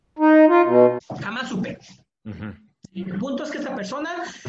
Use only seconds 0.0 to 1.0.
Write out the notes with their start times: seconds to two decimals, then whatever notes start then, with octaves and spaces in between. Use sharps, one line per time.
0.19 D#4
0.49 F4
0.64 B2